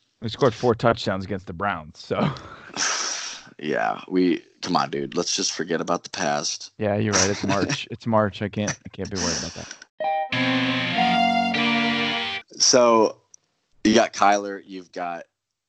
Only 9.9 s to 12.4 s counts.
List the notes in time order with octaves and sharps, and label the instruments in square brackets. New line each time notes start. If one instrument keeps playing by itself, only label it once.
[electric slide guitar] D#5 G5
[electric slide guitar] B2 [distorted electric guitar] F3 C#5 [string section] C4
[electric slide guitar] F#2 A#3 F#5 [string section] F5
[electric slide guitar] D3 [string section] A#3 [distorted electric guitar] G4 B4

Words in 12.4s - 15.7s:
So, you got Kyler. You've got